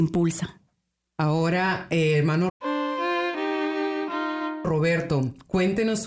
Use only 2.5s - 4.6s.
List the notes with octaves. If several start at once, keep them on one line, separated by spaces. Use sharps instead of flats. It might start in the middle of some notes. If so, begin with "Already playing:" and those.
D4 C5
F4
D#4 G4
G4
D#4 F4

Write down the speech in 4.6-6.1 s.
Roberto, cuéntenos